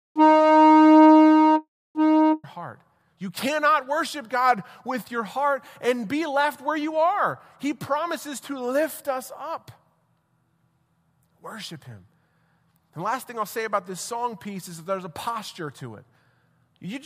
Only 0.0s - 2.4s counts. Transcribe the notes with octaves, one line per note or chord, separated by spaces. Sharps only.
D#4
D#4